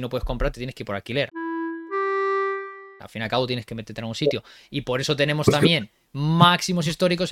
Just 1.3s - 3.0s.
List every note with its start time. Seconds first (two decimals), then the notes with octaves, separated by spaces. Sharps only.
1.34 E4
1.91 G4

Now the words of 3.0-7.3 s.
Al fin y al cabo tienes que meterte en un sitio. Y por eso tenemos también máximos históricos